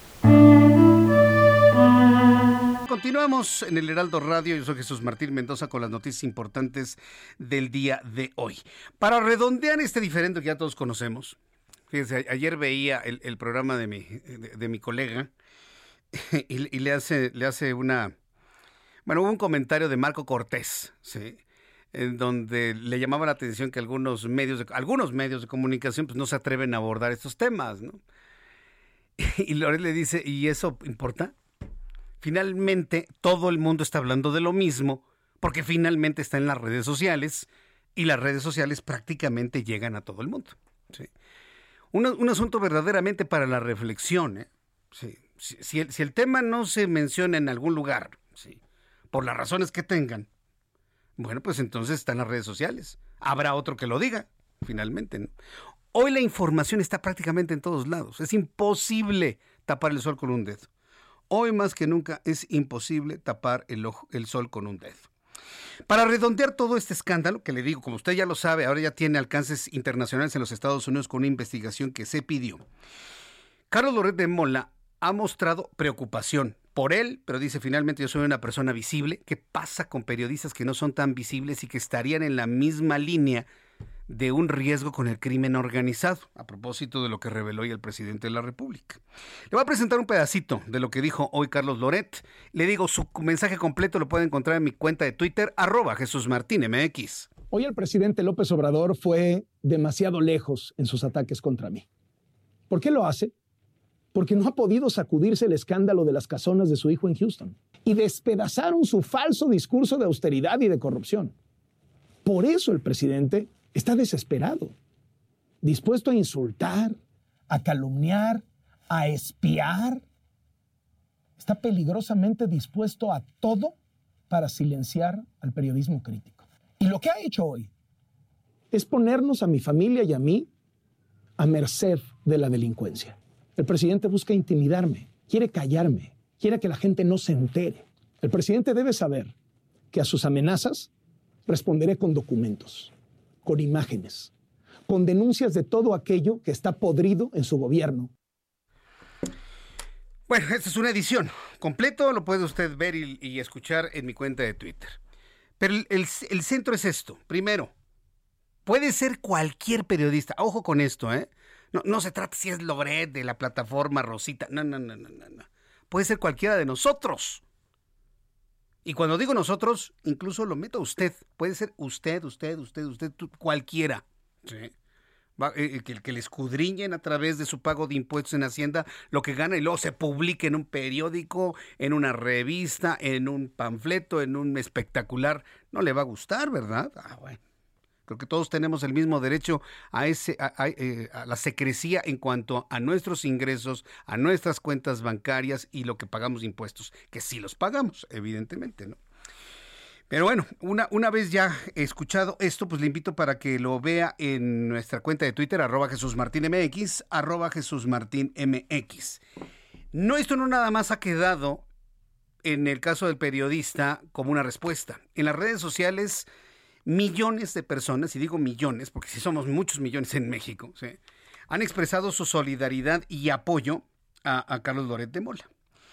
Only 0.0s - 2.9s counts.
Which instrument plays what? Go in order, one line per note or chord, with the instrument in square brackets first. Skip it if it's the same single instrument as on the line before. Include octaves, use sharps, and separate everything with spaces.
[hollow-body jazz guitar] A2 [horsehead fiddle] D4
[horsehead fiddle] E4
D5
B3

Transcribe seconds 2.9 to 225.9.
Continuamos en el Heraldo Radio. Yo soy Jesús Martín Mendoza con las noticias importantes del día de hoy. Para redondear este diferente que ya todos conocemos, fíjense, ayer veía el, programa de mi, de mi colega y, y, le, hace, le hace una. Bueno, hubo un comentario de Marco Cortés, ¿sí? En donde le llamaba la atención que algunos medios de, algunos medios de comunicación pues no se atreven a abordar estos temas, ¿no? Y Loret le dice, ¿y eso importa? Finalmente, todo el mundo está hablando de lo mismo, porque finalmente está en las redes sociales, y las redes sociales prácticamente llegan a todo el mundo. ¿sí? Un, un, asunto verdaderamente para la reflexión. ¿eh? Sí. Si, si, el, si, el, tema no se menciona en algún lugar, ¿sí? por las razones que tengan, bueno, pues entonces están las redes sociales. Habrá otro que lo diga, finalmente. ¿no? Hoy la información está prácticamente en todos lados. Es imposible tapar el sol con un dedo. Hoy más que nunca es imposible tapar el, ojo, el sol con un dedo. Para redondear todo este escándalo, que le digo, como usted ya lo sabe, ahora ya tiene alcances internacionales en los Estados Unidos con una investigación que se pidió. Carlos Loret de Mola ha mostrado preocupación por él, pero dice finalmente yo soy una persona visible. ¿Qué pasa con periodistas que no son tan visibles y que estarían en la misma línea de un riesgo con el crimen organizado? A propósito de lo que reveló hoy el presidente de la República. Le voy a presentar un pedacito de lo que dijo hoy Carlos Loret. Le digo, su mensaje completo lo puede encontrar en mi cuenta de Twitter, arroba Jesús Martín MX. Hoy el presidente López Obrador fue demasiado lejos en sus ataques contra mí. ¿Por qué lo hace? Porque no ha podido sacudirse el escándalo de las casonas de su hijo en Houston y despedazaron su falso discurso de austeridad y de corrupción. Por eso el presidente está desesperado, dispuesto a insultar, a calumniar, a espiar. Está peligrosamente dispuesto a todo para silenciar al periodismo crítico. Y lo que ha hecho hoy es ponernos a mi familia y a mí a merced de la delincuencia. El presidente busca intimidarme, quiere callarme, quiere que la gente no se entere. El presidente debe saber que a sus amenazas responderé con documentos, con imágenes, con denuncias de todo aquello que está podrido en su gobierno. Bueno, esta es una edición. Completo lo puede usted ver y, escuchar en mi cuenta de Twitter. Pero el centro es esto. Primero, puede ser cualquier periodista. Ojo con esto, ¿eh? No, no se trata si es Loret de la plataforma Rosita. No, no, no, no, no. puede ser cualquiera de nosotros. Y cuando digo nosotros, incluso lo meto a usted. Puede ser usted, usted, usted, usted, cualquiera. ¿sí? Eh, que, que le escudriñen a través de su pago de impuestos en Hacienda lo que gana y luego se publique en un periódico, en una revista, en un panfleto, en un espectacular. No le va a gustar, ¿verdad? Ah, bueno. Creo que todos tenemos el mismo derecho a, ese, a, eh, a, la secrecía en cuanto a nuestros ingresos, a nuestras cuentas bancarias y lo que pagamos impuestos, que sí los pagamos, evidentemente, ¿no? Pero bueno, una, una vez ya escuchado esto, pues le invito para que lo vea en nuestra cuenta de Twitter, arroba Jesús arroba Jesús Martín. No, esto no nada más ha quedado en el caso del periodista como una respuesta. En las redes sociales, millones de personas, y digo millones, porque si somos muchos millones en México, han expresado su solidaridad y apoyo a, a Carlos Loret de Mola.